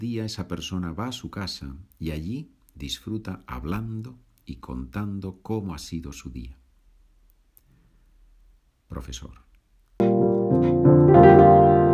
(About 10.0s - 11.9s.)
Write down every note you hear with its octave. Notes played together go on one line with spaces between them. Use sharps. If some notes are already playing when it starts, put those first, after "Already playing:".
Already playing: A#2 G3 A#3 F4
A#2 G3 A#3
F2 D3 F3 C4
F2 D3 F3 C4
G4
F2 D3 G3 A#3 F4
G4
G4
F4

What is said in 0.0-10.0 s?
día esa persona va a su casa y allí disfruta hablando y contando cómo ha sido su día. Profesor.